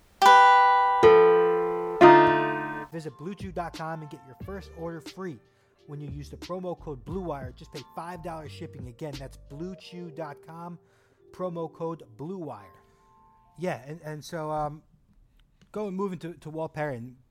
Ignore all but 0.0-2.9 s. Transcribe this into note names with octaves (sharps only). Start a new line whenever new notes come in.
G4 B4
F3 A4
D3 A3 D#4 F4